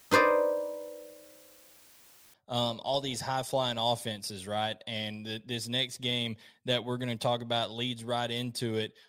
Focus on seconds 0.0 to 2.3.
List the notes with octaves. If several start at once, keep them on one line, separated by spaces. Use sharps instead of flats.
D#4 B4 C5 D5 D#5